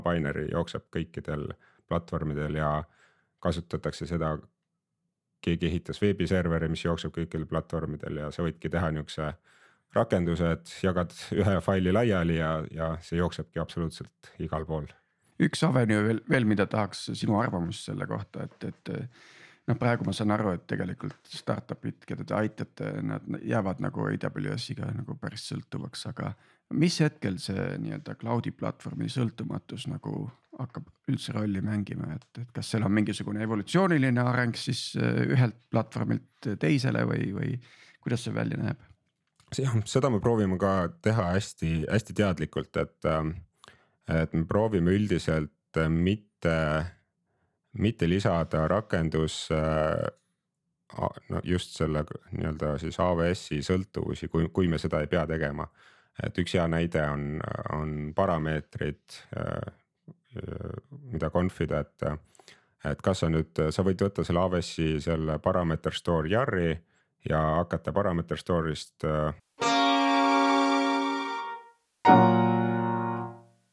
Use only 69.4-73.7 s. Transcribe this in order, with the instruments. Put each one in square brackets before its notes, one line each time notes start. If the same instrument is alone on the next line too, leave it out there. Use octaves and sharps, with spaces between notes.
[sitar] A#3 [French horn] C#4 [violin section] G4 C#6 D6 [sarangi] A#4
[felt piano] A#2 F#3 A#4 F#5 A#5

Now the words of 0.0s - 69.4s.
binary jookseb kõikidel platvormidel ja kasutatakse seda. keegi ehitas veebiserveri, mis jookseb kõikidel platvormidel ja sa võidki teha niukse rakenduse, et jagad ühe faili laiali ja, ja see jooksebki absoluutselt igal pool üks avenue veel, veel, mida tahaks sinu arvamust selle kohta, et, et. noh, praegu ma saan aru, et tegelikult startup'id, keda te aitate, nad jäävad nagu AWS-iga nagu päris sõltuvaks, aga. mis hetkel see nii-öelda cloud'i platvormi sõltumatus nagu hakkab üldse rolli mängima, et, et kas seal on mingisugune evolutsiooniline areng siis äh, ühelt platvormilt teisele või, või kuidas see välja näeb? jah, seda me proovime ka teha hästi-hästi teadlikult, et ähm, et me proovime üldiselt äh, mitte, mitte lisada rakendus äh, no just selle nii-öelda siis AWS-i sõltuvusi, kui, kui me seda ei pea tegema. et üks hea näide on, on parameetrid, äh, mida conf ida, et. et kas sa nüüd, sa võid võtta selle AWS-i selle parameeter store yar'i ja hakata parameeter store'ist